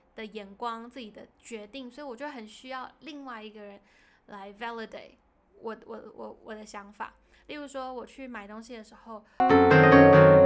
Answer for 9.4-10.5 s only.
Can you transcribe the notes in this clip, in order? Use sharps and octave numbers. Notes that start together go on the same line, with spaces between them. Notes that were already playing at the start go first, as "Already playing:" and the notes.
Already playing: C4 F#4
F#2 A4
D#3 F#3 C4 C5
D#5
F#2 C#5
D#3 F#3 C4